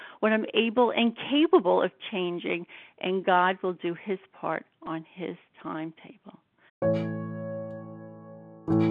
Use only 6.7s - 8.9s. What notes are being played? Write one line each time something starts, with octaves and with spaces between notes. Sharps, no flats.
A2 E3 C#5
A2 E3